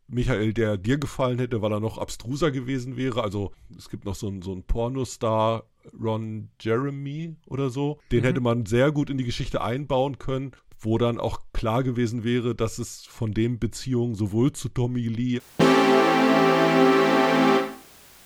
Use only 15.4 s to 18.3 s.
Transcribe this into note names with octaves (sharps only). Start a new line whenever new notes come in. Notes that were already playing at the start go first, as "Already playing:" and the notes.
E3 A3 C4 C#4 G4 A4